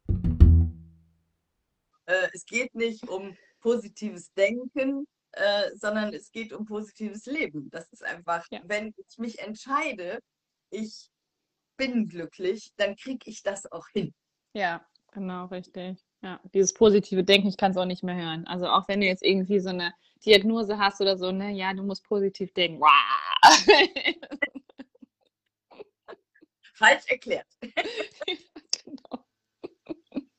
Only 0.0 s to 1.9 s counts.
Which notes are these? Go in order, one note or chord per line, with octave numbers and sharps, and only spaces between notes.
F#2
E2
E2